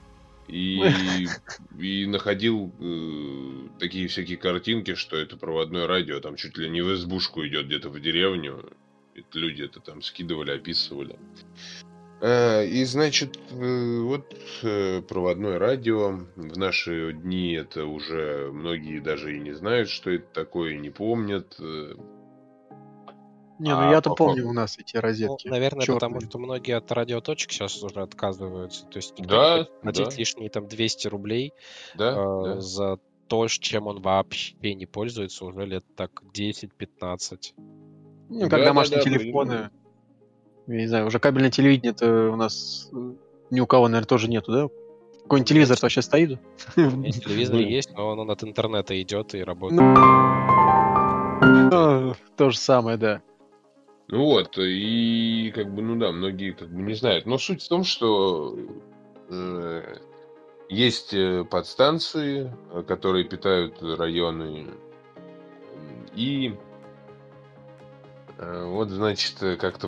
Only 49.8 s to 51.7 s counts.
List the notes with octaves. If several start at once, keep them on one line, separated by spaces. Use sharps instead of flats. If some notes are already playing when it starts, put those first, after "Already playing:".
Already playing: C3 G3 C4
D6
C6
C6
A5
G5
A5
D6
C3 G3 C4 F6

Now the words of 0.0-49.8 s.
И, и находил э, такие всякие картинки, что это проводное радио, там чуть ли не в избушку идет где-то в деревню. Это люди это там скидывали, описывали. Э, и, значит, э, вот э, проводное радио. В наши дни это уже многие даже и не знают, что это такое, не помнят. Не, ну а я-то по помню у нас эти розетки. Ну, наверное, черные. потому что многие от радиоточек сейчас уже отказываются. То есть да, платить да. лишние там 200 рублей да, э, да. за то, чем он вообще не пользуется уже лет так 10-15. Ну, как да, домашние да, телефоны. Я не знаю, уже кабельное телевидение это у нас э, ни у кого, наверное, тоже нету, да? Какой-нибудь телевизор вообще стоит? Телевизор есть, но он от интернета идет и работает.